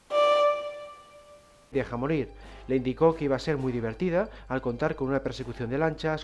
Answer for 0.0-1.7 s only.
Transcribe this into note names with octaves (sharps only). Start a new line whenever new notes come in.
D5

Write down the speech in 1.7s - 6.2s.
deja morir. Le indicó que iba a ser muy divertida al contar con una persecución de lanchas,